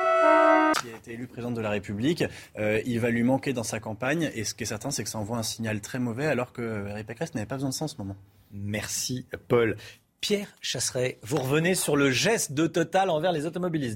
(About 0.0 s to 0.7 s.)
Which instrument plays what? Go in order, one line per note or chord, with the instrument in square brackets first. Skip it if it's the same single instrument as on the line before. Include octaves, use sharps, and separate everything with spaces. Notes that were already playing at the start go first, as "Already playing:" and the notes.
Already playing: [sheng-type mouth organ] F#4 E5
D#4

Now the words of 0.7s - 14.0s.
qui a été élue présidente de la République. il va lui manquer dans sa campagne, et ce qui est certain, c'est que ça envoie un signal très mauvais, alors que Valérie Pécresse n'avait pas besoin de ça en ce moment. Merci Paul. Pierre Chasseret, vous revenez sur le geste de Total envers les automobilistes.